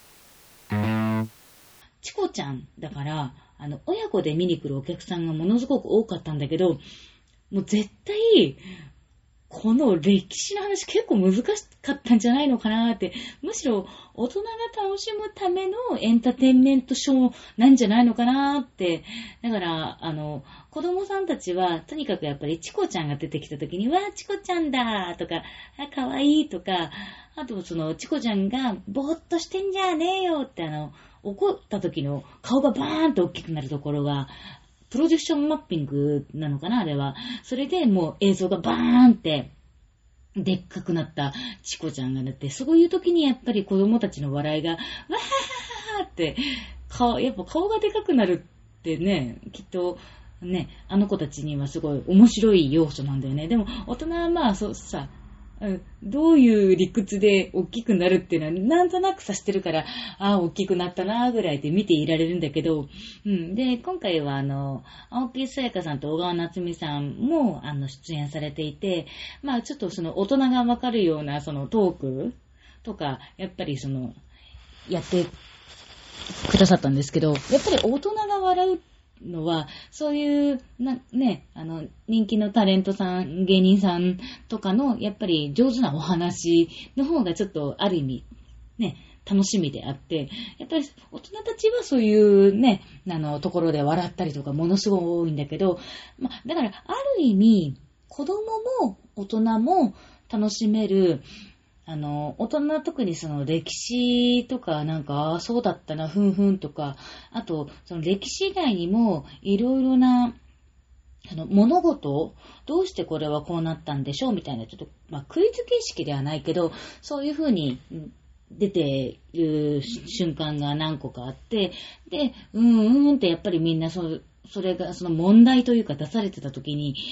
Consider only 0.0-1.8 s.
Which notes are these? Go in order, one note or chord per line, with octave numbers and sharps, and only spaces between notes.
G#2
A2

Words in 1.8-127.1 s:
チコちゃんだから、あの、親子で見に来るお客さんがものすごく多かったんだけど、もう絶対、この歴史の話結構難しかったんじゃないのかなって、むしろ大人が楽しむためのエンターテインメントショーなんじゃないのかなって。だから、あの、子供さんたちは、とにかくやっぱりチコちゃんが出てきた時に、わー、チコちゃんだとか、あ、かわいいとか、あとその、チコちゃんが、ぼーっとしてんじゃねえよってあの、怒った時の顔がバーンと大きくなるところが、プロジェクションマッピングなのかなあれは。それでもう映像がバーンって、でっかくなったチコちゃんがなって、そういう時にやっぱり子供たちの笑いが、わーって、顔、やっぱ顔がでかくなるってね、きっと、ね、あの子たちにはすごい面白い要素なんだよね。でも、大人はまあ、そうさ、どういう理屈で大きくなるっていうのはなんとなく察してるから、ああ、大きくなったなぐらいで見ていられるんだけど、うん。で、今回はあの、青木さやかさんと小川夏美さんもあの出演されていて、まあちょっとその大人がわかるようなそのトークとか、やっぱりその、やってくださったんですけど、やっぱり大人が笑うってのは、そういう、な、ね、あの、人気のタレントさん、芸人さんとかの、やっぱり上手なお話の方がちょっと、ある意味、ね、楽しみであって、やっぱり大人たちはそういうね、あの、ところで笑ったりとかものすごい多いんだけど、まだから、ある意味、子供も大人も楽しめる、あの、大人は特にその歴史とかなんか、ああ、そうだったな、ふんふんとか、あと、その歴史以外にも、いろいろな、あの、物事をどうしてこれはこうなったんでしょうみたいな、ちょっと、まあ、クイズ形式ではないけど、そういうふうに出ている瞬間が何個かあって、で、うんうんってやっぱりみんなそう、それが、その問題というか出されてた時に、